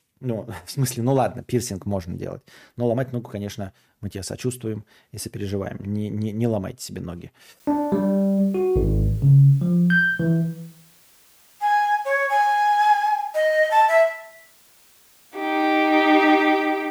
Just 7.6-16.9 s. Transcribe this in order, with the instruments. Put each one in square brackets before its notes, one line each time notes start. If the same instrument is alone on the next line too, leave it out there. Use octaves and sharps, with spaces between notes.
[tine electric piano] D4
G3
F#4
G#1
C#3
F3
G6
E3
[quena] G#5
C#5
G#5
D#5
A5
E5
[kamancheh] D#4 G4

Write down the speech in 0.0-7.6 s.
Ну, в смысле, ну ладно, пирсинг можно делать. Но ломать ногу, конечно, мы тебя сочувствуем и сопереживаем. Не, не, не ломайте себе ноги.